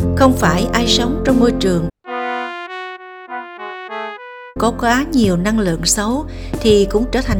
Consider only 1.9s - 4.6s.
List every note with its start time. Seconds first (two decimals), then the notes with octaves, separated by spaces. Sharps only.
2.07 B3 F4
2.68 F#4
2.99 F#4
3.28 B3 F4
3.58 G#3 F#4
3.89 A3 G#4
4.18 B4